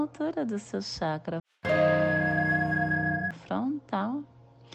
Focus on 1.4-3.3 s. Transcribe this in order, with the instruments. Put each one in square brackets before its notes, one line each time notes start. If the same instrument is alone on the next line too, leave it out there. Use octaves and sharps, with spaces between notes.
[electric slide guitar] F#2 D#3 [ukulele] C5 D#5 [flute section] F5 G#6